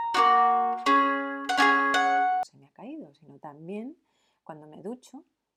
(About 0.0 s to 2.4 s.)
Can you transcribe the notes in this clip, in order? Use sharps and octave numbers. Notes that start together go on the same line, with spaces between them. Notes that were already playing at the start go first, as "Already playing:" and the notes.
Already playing: A#5
A#3 D#4 F#4
C#4 G#4
F#5
C#4 F4 G#4 G#5
F#5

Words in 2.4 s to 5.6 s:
se me ha caído, sino también cuando me ducho